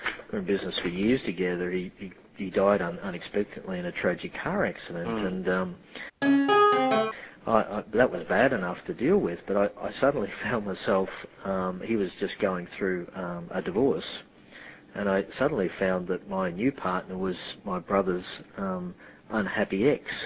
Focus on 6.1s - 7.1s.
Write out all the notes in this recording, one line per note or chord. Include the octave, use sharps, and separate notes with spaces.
C#4
G#4
C4
A3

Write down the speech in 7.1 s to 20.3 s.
I, I, that was bad enough to deal with. But I, I suddenly found myself. Um, he was just going through um, a divorce, and I suddenly found that my new partner was my brother's um, unhappy ex.